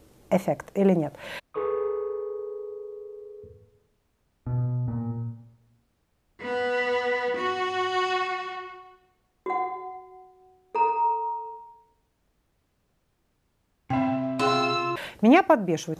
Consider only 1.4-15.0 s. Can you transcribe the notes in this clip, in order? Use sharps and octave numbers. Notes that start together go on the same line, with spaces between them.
G#4 A4 B4 C#6 D#6
B2
A#2
B3
F#4
F#4 F#5
A4 A#5
C3 C4 E5 G5
F4 G#4 G5 E6